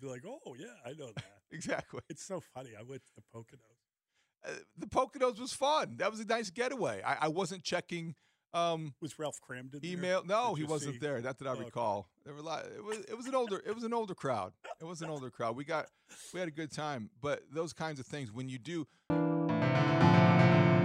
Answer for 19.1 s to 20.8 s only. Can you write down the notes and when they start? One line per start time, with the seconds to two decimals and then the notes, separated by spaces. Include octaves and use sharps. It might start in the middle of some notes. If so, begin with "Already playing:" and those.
Already playing: E3 A#3 D4
19.49 A2
19.62 C3
19.75 D3
19.88 E3
20.00 A2 D3 F3 C4
20.14 C3
20.26 A#2
20.39 C3
20.52 D3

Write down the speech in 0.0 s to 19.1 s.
be like, "Oh yeah, I know that." exactly. it's so funny. I went to the Poconos. Uh, the Poconos was fun. That was a nice getaway. I, I wasn't checking um, Was Ralph Kramden there? No, Did he wasn't see- there. Not that I Oh, okay. recall. There were a lot. It was it was an older it was an older crowd. It was an older crowd. We got we had a good time. But those kinds of things, when you do